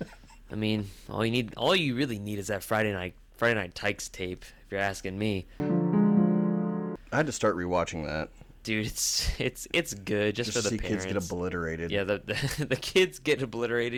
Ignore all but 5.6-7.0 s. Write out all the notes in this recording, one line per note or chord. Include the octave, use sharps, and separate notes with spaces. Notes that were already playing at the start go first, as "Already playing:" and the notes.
Already playing: D3 F#3
F3
G#3
F3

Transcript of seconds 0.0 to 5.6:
I mean, all you need, all you really need is that Friday night Friday Night Tykes tape. If you're asking me,